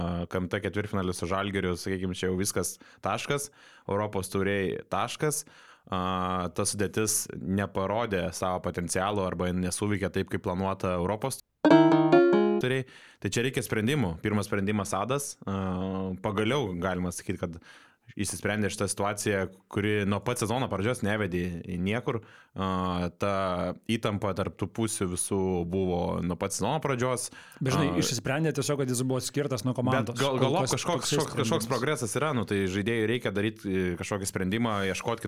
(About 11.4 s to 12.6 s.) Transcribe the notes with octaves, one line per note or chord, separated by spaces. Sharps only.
D#4
D#3 E4
D#3
C#4 F4
G#3